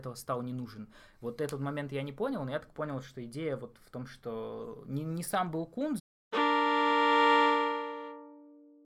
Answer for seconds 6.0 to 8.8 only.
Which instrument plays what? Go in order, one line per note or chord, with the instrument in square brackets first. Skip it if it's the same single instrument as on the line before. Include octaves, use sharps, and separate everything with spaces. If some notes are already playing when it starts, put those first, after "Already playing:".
[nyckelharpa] D4 A#4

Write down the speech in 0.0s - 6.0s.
этого стал не нужен. Вот этот момент я не понял, но я так понял, что идея вот в том, что не, не сам был Кунц